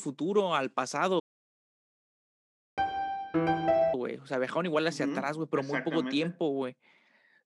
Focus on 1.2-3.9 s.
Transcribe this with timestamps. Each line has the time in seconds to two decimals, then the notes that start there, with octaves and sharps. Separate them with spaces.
2.78 G5
3.34 E3
3.47 G5
3.68 E5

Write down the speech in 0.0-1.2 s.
futuro al pasado,